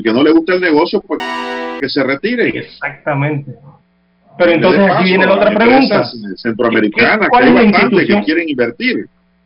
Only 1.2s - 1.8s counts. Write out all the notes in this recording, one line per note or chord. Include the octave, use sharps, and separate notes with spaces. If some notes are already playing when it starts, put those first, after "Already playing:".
Already playing: B3 E4 G4 F#5 A#5